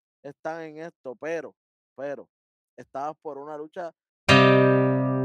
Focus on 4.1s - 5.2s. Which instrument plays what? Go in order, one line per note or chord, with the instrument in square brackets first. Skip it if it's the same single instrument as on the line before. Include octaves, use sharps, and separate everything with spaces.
[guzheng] C3 G3 G4 D#5 F5 G5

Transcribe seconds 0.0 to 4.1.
están en esto, pero, pero, estabas por una lucha